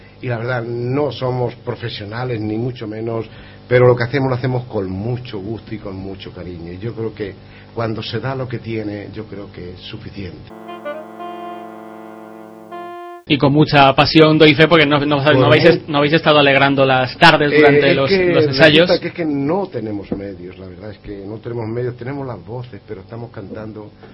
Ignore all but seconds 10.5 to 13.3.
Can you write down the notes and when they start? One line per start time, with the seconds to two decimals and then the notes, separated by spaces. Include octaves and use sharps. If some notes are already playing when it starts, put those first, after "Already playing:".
Already playing: A2 F3
10.68 F4
10.85 D4
10.93 D#4
11.18 F4
12.71 F4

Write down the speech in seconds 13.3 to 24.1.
Y con mucha pasión doy fe porque no, no, habéis, no habéis, estado alegrando las tardes durante eh, los, los, ensayos. que es que no tenemos medios, la verdad es que no tenemos medios, tenemos las voces, pero estamos cantando